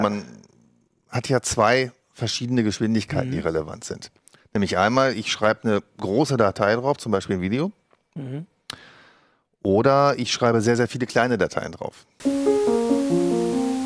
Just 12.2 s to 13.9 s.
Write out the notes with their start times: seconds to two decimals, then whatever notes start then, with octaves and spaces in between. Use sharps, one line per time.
12.25 C#4
12.46 G#4
12.67 A#3
12.90 C#4
13.10 F3
13.31 A#3
13.53 C4